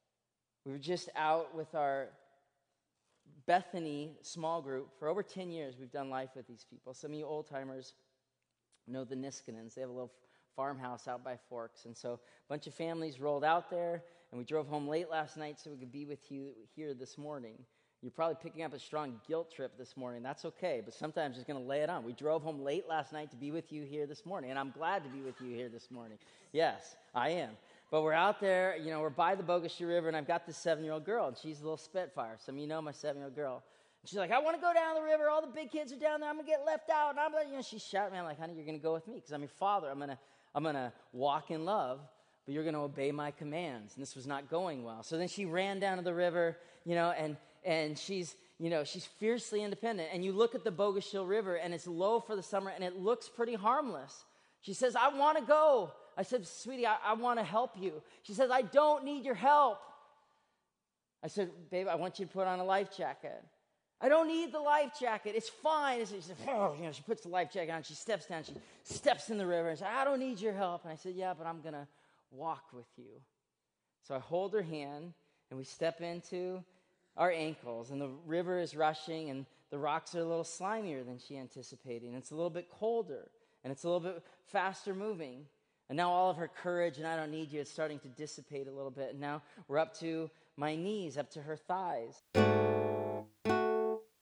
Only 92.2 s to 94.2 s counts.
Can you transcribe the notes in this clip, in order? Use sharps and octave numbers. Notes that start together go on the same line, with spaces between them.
G#2 A3 F#4 D5
A3 F#4